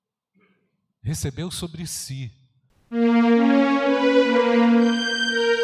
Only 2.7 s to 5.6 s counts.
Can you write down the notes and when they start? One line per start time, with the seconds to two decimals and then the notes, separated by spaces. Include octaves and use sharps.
2.90 A#3
3.34 C#4
3.82 B4
4.24 A#3
4.76 G6
5.29 A#4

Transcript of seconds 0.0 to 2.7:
recebeu sobre si